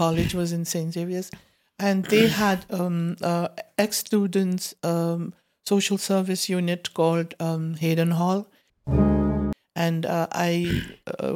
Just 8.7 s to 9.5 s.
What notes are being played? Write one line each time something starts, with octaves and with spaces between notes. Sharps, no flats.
D2 G#3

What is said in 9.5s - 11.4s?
And uh, I uh,